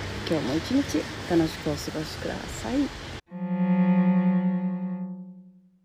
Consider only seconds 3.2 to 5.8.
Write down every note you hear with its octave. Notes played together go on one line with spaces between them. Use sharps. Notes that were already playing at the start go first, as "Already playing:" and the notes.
F3 F#3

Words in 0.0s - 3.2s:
今日も一日楽しくお過ごしください。